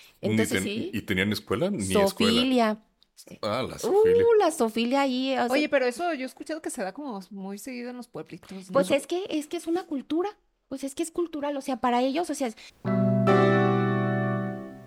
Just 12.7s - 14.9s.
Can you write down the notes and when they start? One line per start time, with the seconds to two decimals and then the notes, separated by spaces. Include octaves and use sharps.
12.85 B2 G3 E5
13.27 C4 E4 F#4 G4 D5 E6